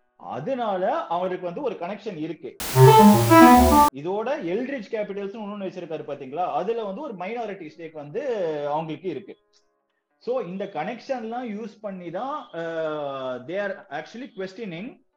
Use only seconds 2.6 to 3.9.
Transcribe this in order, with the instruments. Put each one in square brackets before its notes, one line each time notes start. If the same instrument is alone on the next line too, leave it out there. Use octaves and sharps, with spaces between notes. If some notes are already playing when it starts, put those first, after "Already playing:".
[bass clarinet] C3
A4
G#3
A#2
E4
B3
D2
D4